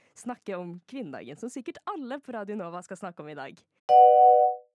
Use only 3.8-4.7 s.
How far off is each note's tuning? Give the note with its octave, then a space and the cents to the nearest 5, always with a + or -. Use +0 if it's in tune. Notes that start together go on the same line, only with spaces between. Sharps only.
B4 +0 D5 +40 F#5 +0